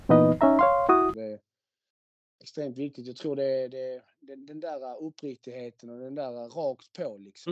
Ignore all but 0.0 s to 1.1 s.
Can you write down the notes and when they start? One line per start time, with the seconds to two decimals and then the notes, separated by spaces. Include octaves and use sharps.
0.09 A#2 E3 B3 D#4 B4 D#5
0.41 C#4 D#4 E5 A#5
0.59 C#5 F5 C6
0.89 E4 F#4 D#6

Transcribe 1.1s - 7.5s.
Det är extremt viktigt. Jag tror det är det, den, den där uppriktigheten och den där rakt på liksom.